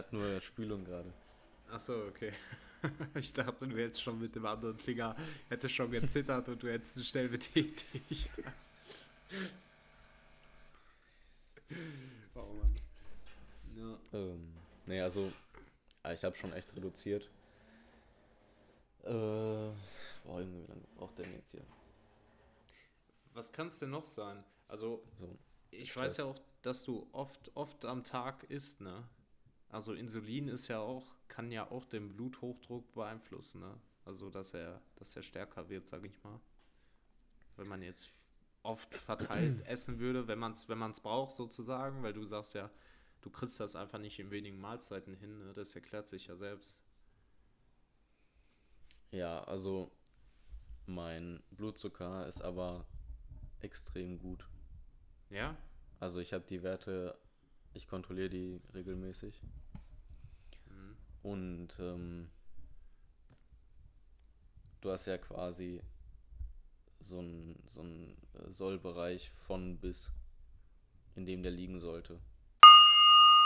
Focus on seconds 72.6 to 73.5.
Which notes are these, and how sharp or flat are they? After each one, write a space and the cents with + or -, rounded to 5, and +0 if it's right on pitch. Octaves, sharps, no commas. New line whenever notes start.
D#6 -25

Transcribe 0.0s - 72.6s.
hat nur Spülung gerade. Ach so, okay. Ich dachte, du hättest schon mit dem anderen Finger, hättest schon gezittert und du hättest ihn schnell betätigt. oh Mann. Ja. Ähm, nee, also ich habe schon echt reduziert. Äh, boah, Junge, wie lange braucht der denn jetzt hier? Was kann es denn noch sein? Also, so. ich weiß ja auch, dass du oft, oft am Tag isst, ne? Also Insulin ist ja auch, kann ja auch den Bluthochdruck beeinflussen, ne? Also dass er, dass er stärker wird, sag ich mal. Wenn man jetzt oft verteilt essen würde, wenn man es wenn man's braucht, sozusagen, weil du sagst ja, du kriegst das einfach nicht in wenigen Mahlzeiten hin, ne? das erklärt sich ja selbst. Ja, also mein Blutzucker ist aber extrem gut. Ja? Also ich habe die Werte, ich kontrolliere die regelmäßig. Mhm. Und ähm, du hast ja quasi so einen so äh, Sollbereich von bis, in dem der liegen sollte.